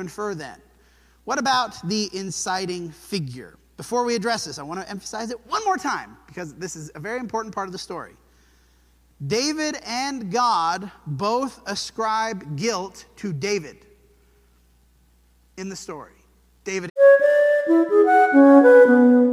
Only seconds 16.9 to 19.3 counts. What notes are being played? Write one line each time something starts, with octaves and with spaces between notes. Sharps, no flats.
C#5
D5
E4
G#4
F#5
C#4
B4
B3